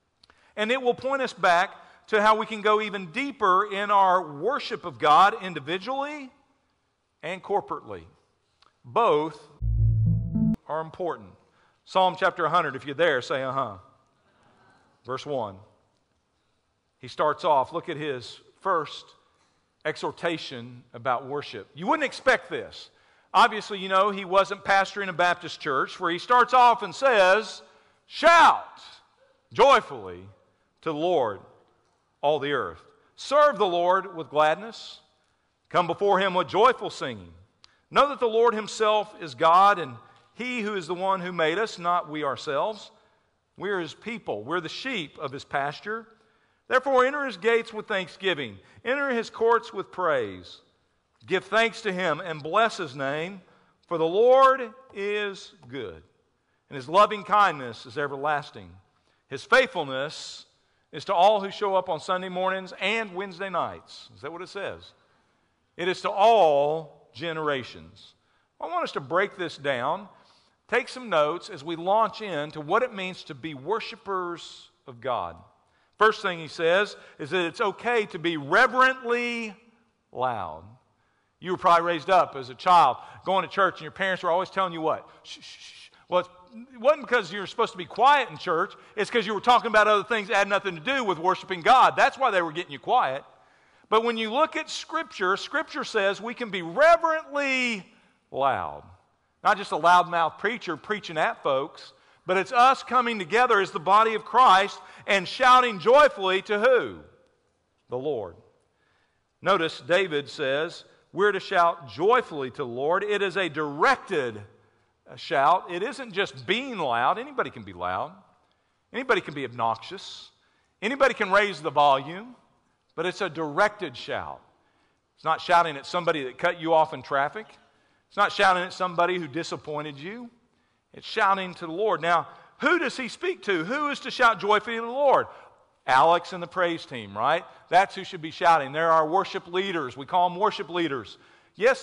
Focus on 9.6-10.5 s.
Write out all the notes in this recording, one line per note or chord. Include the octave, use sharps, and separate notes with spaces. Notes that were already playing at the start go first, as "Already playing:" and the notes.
Already playing: A1
A2
E3
A3